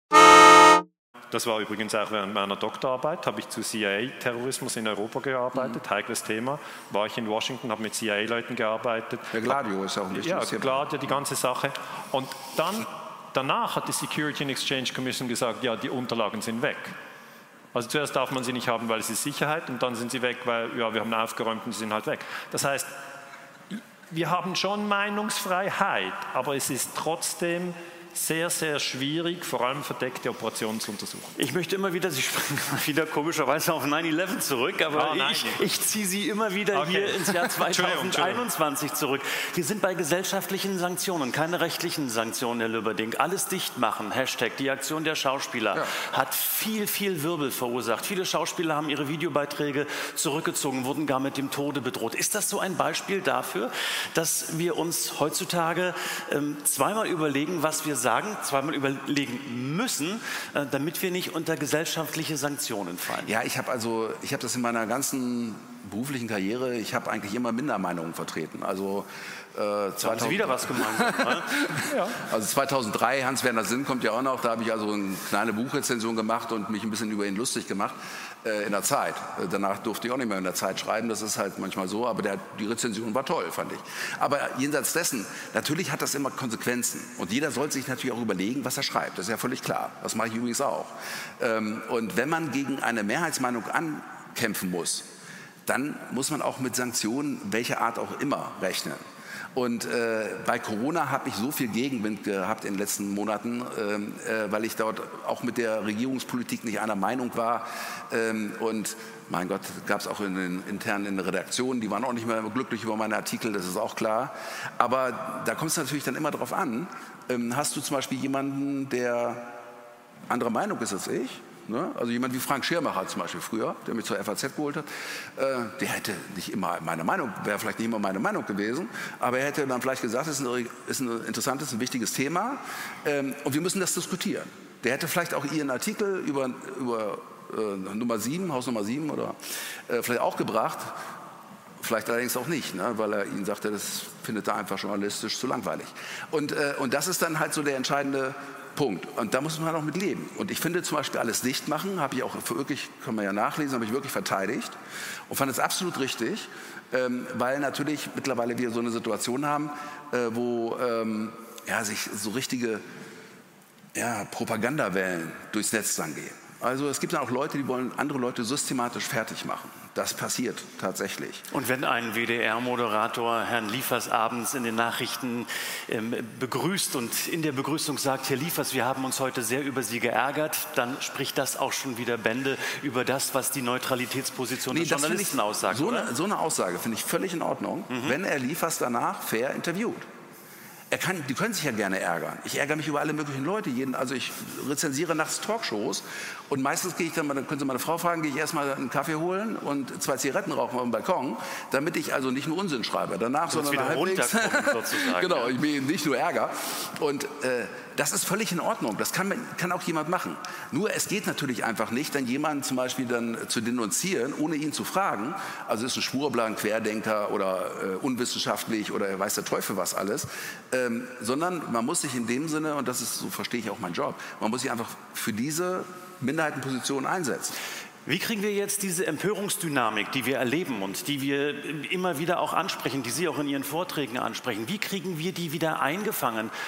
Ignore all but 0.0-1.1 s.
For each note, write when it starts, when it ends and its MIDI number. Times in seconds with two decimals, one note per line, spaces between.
0.14 0.74 53
0.14 0.74 63
0.14 0.74 69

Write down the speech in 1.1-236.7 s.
das war übrigens auch während meiner Doktorarbeit, habe ich zu CIA-Terrorismus in Europa gearbeitet, mhm. heikles Thema. War ich in Washington, habe mit CIA-Leuten gearbeitet. Der Gladio ist auch ein wichtiges Ja, Gladio, die ganze Sache. Und dann Danach hat die Security and Exchange Commission gesagt, ja, die Unterlagen sind weg. Also zuerst darf man sie nicht haben, weil es ist Sicherheit und dann sind sie weg, weil ja, wir haben aufgeräumt und sie sind halt weg. Das heißt, wir haben schon Meinungsfreiheit, aber es ist trotzdem sehr, sehr schwierig, vor allem verdeckte Operationen zu untersuchen. Ich möchte immer wieder, Sie springen wieder komischerweise auf 9-11 zurück, aber oh, ich, ich ziehe Sie immer wieder okay. hier ins Jahr 2021 zurück. Wir sind bei gesellschaftlichen Sanktionen, keine rechtlichen Sanktionen, Herr Lübberding. Alles dicht machen, Hashtag, die Aktion der Schauspieler, ja. hat viel, viel Wirbel verursacht. Viele Schauspieler haben ihre Videobeiträge zurückgezogen, wurden gar mit dem Tode bedroht. Ist das so ein Beispiel dafür, dass wir uns heutzutage ähm, zweimal überlegen, was wir sagen? Sagen, zweimal überlegen müssen, äh, damit wir nicht unter gesellschaftliche Sanktionen fallen. Ja, ich habe also, ich habe das in meiner ganzen beruflichen Karriere, ich habe eigentlich immer Mindermeinungen vertreten. Also äh, 2000, haben Sie wieder was gemeinsam. Ne? ja. Also 2003, Hans-Werner Sinn kommt ja auch noch, da habe ich also eine kleine Buchrezension gemacht und mich ein bisschen über ihn lustig gemacht äh, in der Zeit. Äh, danach durfte ich auch nicht mehr in der Zeit schreiben, das ist halt manchmal so, aber der, die Rezension war toll, fand ich. Aber jenseits dessen, natürlich hat das immer Konsequenzen und jeder sollte sich natürlich auch überlegen, was er schreibt, das ist ja völlig klar. Das mache ich übrigens auch. Ähm, und wenn man gegen eine Mehrheitsmeinung ankämpfen muss, dann muss man auch mit Sanktionen welcher Art auch immer rechnen. Und äh, bei Corona habe ich so viel Gegenwind gehabt in den letzten Monaten, ähm, äh, weil ich dort auch mit der Regierungspolitik nicht einer Meinung war. Ähm, und mein Gott, gab es auch in den internen in Redaktionen, die waren auch nicht mehr glücklich über meine Artikel, das ist auch klar. Aber da kommt es natürlich dann immer darauf an, ähm, hast du zum Beispiel jemanden, der anderer Meinung ist als ich, Ne? Also jemand wie Frank Schirmacher zum Beispiel früher, der mich zur FAZ geholt hat, äh, der hätte nicht immer meine Meinung, wäre vielleicht nicht immer meine Meinung gewesen, aber er hätte dann vielleicht gesagt, es ist ein, interessantes, ein wichtiges Thema ähm, und wir müssen das diskutieren. Der hätte vielleicht auch Ihren Artikel über, über äh, Nummer 7, Haus Nummer 7 oder äh, vielleicht auch gebracht, vielleicht allerdings auch nicht, ne, weil er Ihnen sagte, das findet er einfach journalistisch zu langweilig. Und, äh, und das ist dann halt so der entscheidende Punkt. Und da muss man auch mit leben. Und ich finde zum Beispiel alles dicht machen, habe ich auch wirklich, kann man ja nachlesen, habe ich wirklich verteidigt und fand es absolut richtig, ähm, weil natürlich mittlerweile wir so eine Situation haben, äh, wo ähm, ja, sich so richtige ja, Propagandawellen durchs Netz dann gehen. Also es gibt dann auch Leute, die wollen andere Leute systematisch fertig machen. Das passiert tatsächlich. Und wenn ein WDR-Moderator Herrn Liefers abends in den Nachrichten ähm, begrüßt und in der Begrüßung sagt, Herr Liefers, wir haben uns heute sehr über Sie geärgert, dann spricht das auch schon wieder Bände über das, was die Neutralitätsposition nee, des Journalisten aussagt. So eine, so eine, Aussage finde ich völlig in Ordnung, mhm. wenn er Liefers danach fair interviewt. Kann, die können sich ja gerne ärgern. Ich ärgere mich über alle möglichen Leute. Jeden, also ich rezensiere nachts Talkshows und meistens gehe ich dann, dann können Sie meine Frau fragen, gehe ich erstmal einen Kaffee holen und zwei Zigaretten rauchen auf dem Balkon, damit ich also nicht nur Unsinn schreibe danach, sondern halbwegs. genau, ich bin nicht nur Ärger. Und äh, das ist völlig in Ordnung. Das kann, kann auch jemand machen. Nur es geht natürlich einfach nicht, dann jemanden zum Beispiel dann zu denunzieren, ohne ihn zu fragen. Also ist ein Schwurbler, ein Querdenker oder äh, unwissenschaftlich oder weiß der Teufel was alles. Ähm, sondern man muss sich in dem Sinne, und das ist, so verstehe ich auch meinen Job, man muss sich einfach für diese Minderheitenpositionen einsetzen. Wie kriegen wir jetzt diese Empörungsdynamik, die wir erleben und die wir immer wieder auch ansprechen, die Sie auch in Ihren Vorträgen ansprechen, wie kriegen wir die wieder eingefangen?